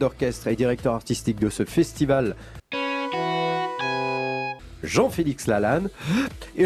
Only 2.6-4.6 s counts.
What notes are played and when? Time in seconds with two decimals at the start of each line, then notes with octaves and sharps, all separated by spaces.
2.73 C#4 B4
3.13 E3 F#4
3.81 C3 G#5